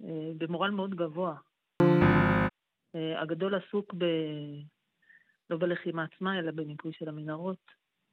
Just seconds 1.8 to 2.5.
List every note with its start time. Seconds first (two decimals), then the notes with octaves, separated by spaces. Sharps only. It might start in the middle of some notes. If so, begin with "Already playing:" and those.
Already playing: D3 F3
2.01 G#1